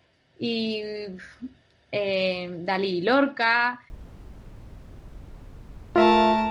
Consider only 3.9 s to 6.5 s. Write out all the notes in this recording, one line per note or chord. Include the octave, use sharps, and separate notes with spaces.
A3 F4 A#4 E5 A5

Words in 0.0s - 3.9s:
y eh, Dalí y Lorca.